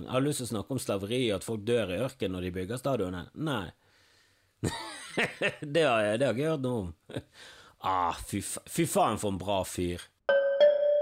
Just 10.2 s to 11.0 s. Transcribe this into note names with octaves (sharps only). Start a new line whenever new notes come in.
C#5
D5